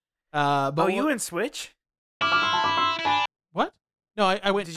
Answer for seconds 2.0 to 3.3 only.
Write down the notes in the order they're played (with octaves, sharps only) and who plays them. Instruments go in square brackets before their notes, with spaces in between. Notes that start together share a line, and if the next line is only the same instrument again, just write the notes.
[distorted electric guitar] E4 [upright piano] D6 F6
[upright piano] D6 F6
C6 E6
A5 C6
B5 D6
C6 E6
[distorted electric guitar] E4
[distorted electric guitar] D4 [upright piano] G#5 B5